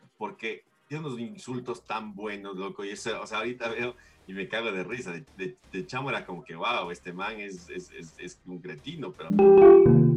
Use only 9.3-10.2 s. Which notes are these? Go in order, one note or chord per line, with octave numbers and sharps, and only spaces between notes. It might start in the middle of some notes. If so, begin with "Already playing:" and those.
Already playing: F3 G#3 D4
G4
G4
F4
C3 D#3 A#3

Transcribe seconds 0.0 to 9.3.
porque tiene unos insultos tan buenos, loco. Y eso, o sea, ahorita veo y me cago de risa. De, de, chamo era como que, wow, este man es, es, es, un cretino, pero